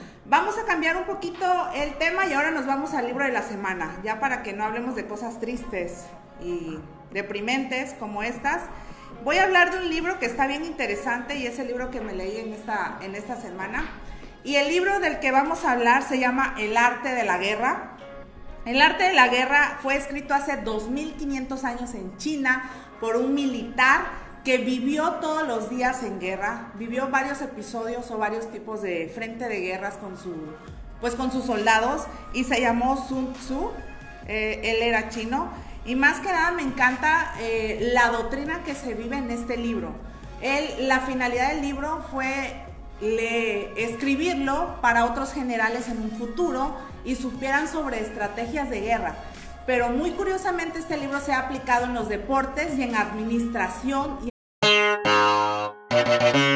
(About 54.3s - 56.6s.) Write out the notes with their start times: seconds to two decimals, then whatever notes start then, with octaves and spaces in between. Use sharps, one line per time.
54.63 G#3
55.05 G#2
55.91 A#2
56.06 A#2
56.20 A#2
56.34 C#3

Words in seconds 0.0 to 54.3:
Vamos a cambiar un poquito el tema y ahora nos vamos al libro de la semana, ya para que no hablemos de cosas tristes y deprimentes como estas. Voy a hablar de un libro que está bien interesante y es el libro que me leí en esta, en esta semana. Y el libro del que vamos a hablar se llama El arte de la guerra. El arte de la guerra fue escrito hace 2500 años en China por un militar que vivió todos los días en guerra, vivió varios episodios o varios tipos de frente de guerras con su, pues con sus soldados y se llamó Sun Tzu. Eh, él era chino y más que nada me encanta eh, la doctrina que se vive en este libro. Él, la finalidad del libro fue le, escribirlo para otros generales en un futuro y supieran sobre estrategias de guerra. Pero muy curiosamente este libro se ha aplicado en los deportes y en administración y